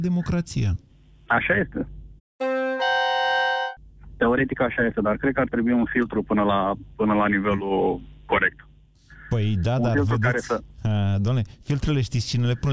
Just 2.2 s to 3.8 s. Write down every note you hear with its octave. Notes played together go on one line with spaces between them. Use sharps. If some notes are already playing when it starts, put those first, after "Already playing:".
C4
C5 F#5 G5 A#5